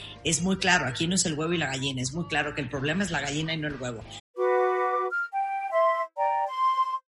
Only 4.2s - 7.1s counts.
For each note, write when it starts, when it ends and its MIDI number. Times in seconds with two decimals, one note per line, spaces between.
4.37 5.07 66
4.37 5.07 71
4.37 5.07 86
5.10 5.25 89
5.33 5.71 79
5.72 6.02 76
5.72 6.02 84
6.17 6.45 74
6.17 6.45 79
6.17 6.45 82
6.47 6.93 84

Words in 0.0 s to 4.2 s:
Es muy claro, aquí no es el huevo y la gallina, es muy claro que el problema es la gallina y no el huevo.